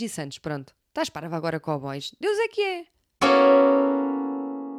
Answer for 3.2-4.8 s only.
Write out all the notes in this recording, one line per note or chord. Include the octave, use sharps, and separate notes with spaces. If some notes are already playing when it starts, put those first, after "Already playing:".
A#3 B3 C#4 E4 F#4 A4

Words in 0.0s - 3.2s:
e santos, pronto. Estás parva agora cowboys. Deus é que é.